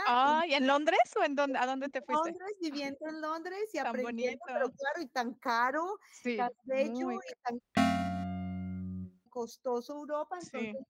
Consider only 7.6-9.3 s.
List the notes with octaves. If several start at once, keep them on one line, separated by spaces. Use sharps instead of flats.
F#2 A3 C4 F5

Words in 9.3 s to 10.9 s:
costoso Europa, entonces